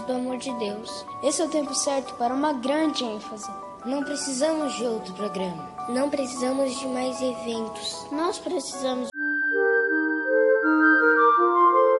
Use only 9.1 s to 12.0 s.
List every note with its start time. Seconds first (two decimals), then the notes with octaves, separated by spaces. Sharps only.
9.13 D4 G6
9.51 G4 A#4
9.88 D#4
10.24 A4 C5
10.62 D#4 F6
10.80 G6
10.98 A#4 F6
11.17 D6
11.35 F4
11.53 C6
11.72 A4 C5 C6